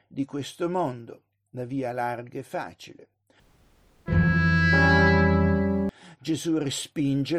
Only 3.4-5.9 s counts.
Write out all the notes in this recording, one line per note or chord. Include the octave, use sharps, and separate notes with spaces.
F2 E3 F3 E4
G3 C#4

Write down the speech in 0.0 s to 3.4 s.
di questo mondo, la via larga e facile.